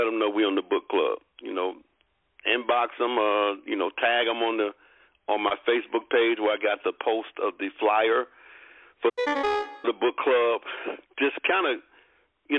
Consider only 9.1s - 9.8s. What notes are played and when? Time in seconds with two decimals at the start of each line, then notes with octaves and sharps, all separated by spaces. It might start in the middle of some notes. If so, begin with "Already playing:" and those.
9.18 B4
9.27 D4
9.35 C#4
9.44 G#4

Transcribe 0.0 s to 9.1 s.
them know we're on the book club. You know, inbox them, uh, tag them on the on my Facebook page where I got the post of the flyer for